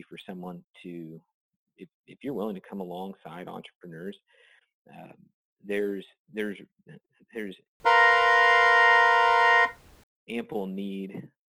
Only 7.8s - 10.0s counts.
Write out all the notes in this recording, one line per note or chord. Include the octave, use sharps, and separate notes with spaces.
A#4 B4 F5 A#5 C6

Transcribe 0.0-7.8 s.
for someone to if if you're willing to come alongside entrepreneurs, um, there's there's there's